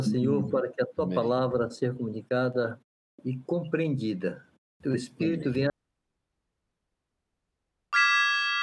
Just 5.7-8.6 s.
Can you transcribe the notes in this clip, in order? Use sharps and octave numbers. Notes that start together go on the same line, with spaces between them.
D6 F6 G#6 B6 E7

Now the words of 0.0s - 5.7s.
Senhor, para que a tua Amém. palavra seja comunicada e compreendida. Teu Espírito venha